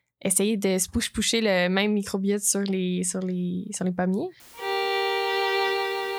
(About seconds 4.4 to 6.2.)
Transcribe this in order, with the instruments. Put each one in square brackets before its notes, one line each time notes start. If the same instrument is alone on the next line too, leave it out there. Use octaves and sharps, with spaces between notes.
[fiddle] G4 A#4